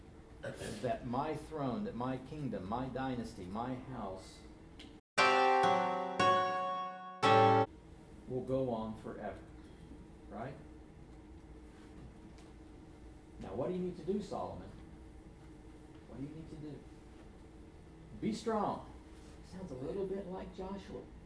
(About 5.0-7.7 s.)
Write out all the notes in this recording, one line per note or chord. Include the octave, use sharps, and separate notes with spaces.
C4 F#4 G4 F5 G5 A5
F#3
F#4 C#5
A2 G3 C#4 A4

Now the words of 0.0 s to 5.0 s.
That my throne, that my kingdom, my dynasty, my house